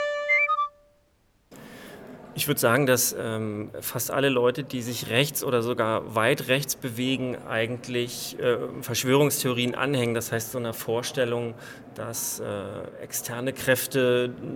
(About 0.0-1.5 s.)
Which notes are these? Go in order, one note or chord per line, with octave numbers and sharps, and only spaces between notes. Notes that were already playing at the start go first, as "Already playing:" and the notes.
Already playing: D5
C7
D7
D#6
D6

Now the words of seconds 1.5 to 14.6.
Ich würde sagen, dass ähm, fast alle Leute, die sich rechts oder sogar weit rechts bewegen, eigentlich äh, Verschwörungstheorien anhängen. Das heißt, so einer Vorstellung, dass äh, externe Kräfte